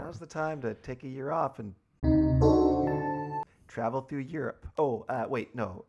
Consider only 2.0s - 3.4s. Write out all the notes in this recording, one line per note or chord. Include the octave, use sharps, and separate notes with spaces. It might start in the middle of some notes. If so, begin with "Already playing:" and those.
D2 C3 D#4
D4 D#4 F#4 A4 C5
D3 A5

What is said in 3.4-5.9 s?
travel through Europe. Oh, uh, wait, no.